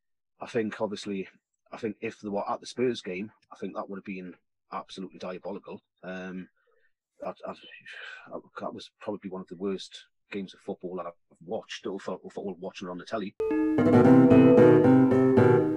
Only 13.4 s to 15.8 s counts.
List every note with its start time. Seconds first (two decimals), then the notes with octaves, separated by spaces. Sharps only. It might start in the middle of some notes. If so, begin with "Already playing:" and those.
Already playing: A4
13.51 D#4
13.78 D#3 B3
13.86 E3
13.93 B2 D#3
14.04 C3 E3 B3
14.30 C3 E3 A4
14.57 B2 D#3 D#4
14.84 C3 B4
15.11 C3 G4
15.37 B2 D#3 D#4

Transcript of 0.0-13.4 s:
I think obviously, I think if they were at the Spurs game, I think that would have been absolutely diabolical. Um, I, that was probably one of the worst games of football that I've watched, or for, or for watching it on the telly.